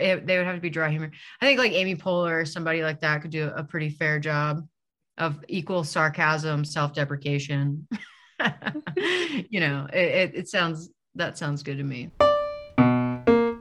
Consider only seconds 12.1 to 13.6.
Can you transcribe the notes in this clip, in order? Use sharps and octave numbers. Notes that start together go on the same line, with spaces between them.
D5
B2
A#3